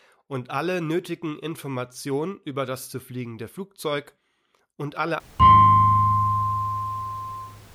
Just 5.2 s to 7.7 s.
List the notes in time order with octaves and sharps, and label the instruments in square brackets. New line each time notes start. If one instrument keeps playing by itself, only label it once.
[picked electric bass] D#2 G#2 G#3 [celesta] C6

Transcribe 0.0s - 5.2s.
und alle nötigen Informationen über das zu fliegende Flugzeug und alle